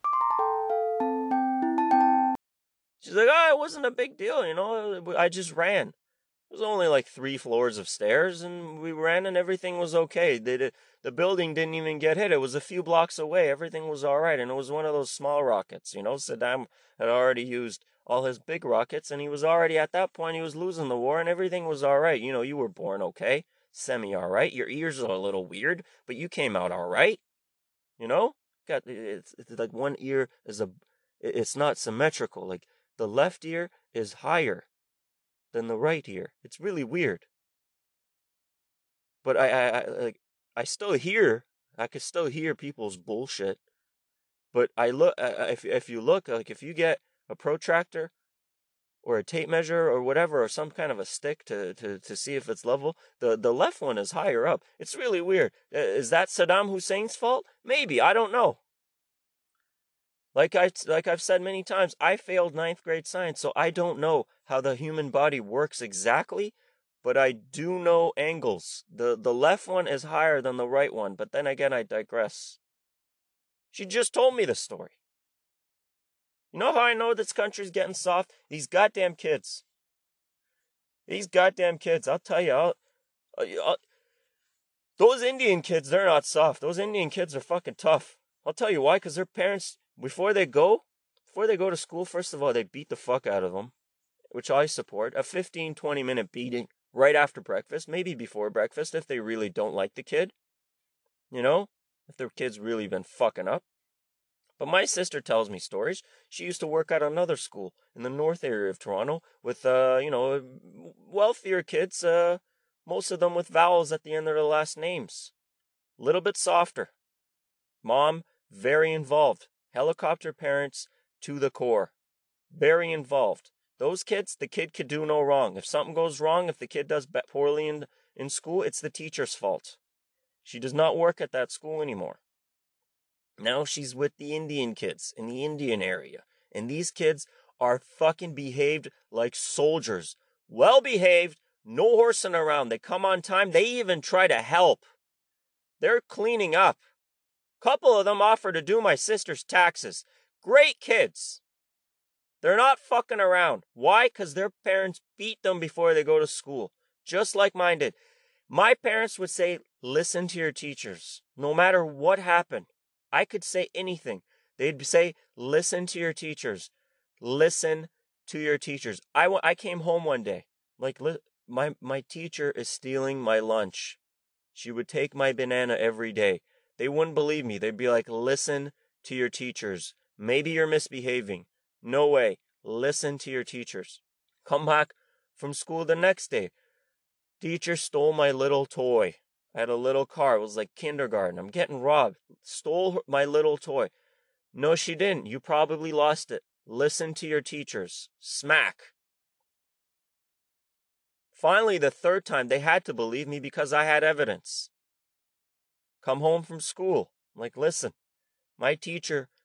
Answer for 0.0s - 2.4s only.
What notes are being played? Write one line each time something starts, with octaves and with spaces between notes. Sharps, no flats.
D6
C6
A#5
A5
A4 G5
A4 F5
C4 A5
C4 G5
E4
A5
C4 G5
A5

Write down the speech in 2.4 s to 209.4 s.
She's like, oh, it wasn't a big deal, you know, I just ran. It was only like three floors of stairs, and we ran, and everything was okay. The, the building didn't even get hit. It was a few blocks away. Everything was all right, and it was one of those small rockets. You know, Saddam had already used all his big rockets, and he was already at that point, he was losing the war, and everything was all right. You know, you were born okay, semi all right. Your ears are a little weird, but you came out all right. You know, got it's, it's like one ear is a, it's not symmetrical. Like the left ear is higher than the right ear. It's really weird. But I, I, I like, I still hear, I can still hear people's bullshit. But I look, if if you look, like if you get a protractor or a tape measure or whatever, or some kind of a stick to, to, to see if it's level. The, the left one is higher up. It's really weird. Is that Saddam Hussein's fault? Maybe. I don't know. Like I like I've said many times, I failed ninth grade science, so I don't know how the human body works exactly, but I do know angles. The the left one is higher than the right one, but then again I digress. She just told me the story. You know how I know this country's getting soft? These goddamn kids. These goddamn kids. I'll tell you. I'll, I'll, those Indian kids, they're not soft. Those Indian kids are fucking tough. I'll tell you why. Because their parents, before they go, before they go to school, first of all, they beat the fuck out of them, which I support. A 15, 20 minute beating right after breakfast, maybe before breakfast if they really don't like the kid. You know, if their kid's really been fucking up. But my sister tells me stories. She used to work at another school in the north area of Toronto with, uh, you know, wealthier kids, uh, most of them with vowels at the end of their last names. A little bit softer. Mom, very involved. Helicopter parents to the core. Very involved. Those kids, the kid could do no wrong. If something goes wrong, if the kid does poorly in, in school, it's the teacher's fault. She does not work at that school anymore. Now she's with the Indian kids in the Indian area. And these kids are fucking behaved like soldiers. Well behaved, no horsing around. They come on time. They even try to help. They're cleaning up. Couple of them offer to do my sister's taxes. Great kids. They're not fucking around. Why? Because their parents beat them before they go to school, just like mine did. My parents would say, listen to your teachers, no matter what happened. I could say anything. They'd say, listen to your teachers. Listen to your teachers. I, w- I came home one day, like, li- my, my teacher is stealing my lunch. She would take my banana every day. They wouldn't believe me. They'd be like, listen to your teachers. Maybe you're misbehaving. No way. Listen to your teachers. Come back from school the next day. Teacher stole my little toy. I had a little car. It was like kindergarten. I'm getting robbed. Stole my little toy. No, she didn't. You probably lost it. Listen to your teachers. Smack. Finally, the third time, they had to believe me because I had evidence. Come home from school. I'm like, listen, my teacher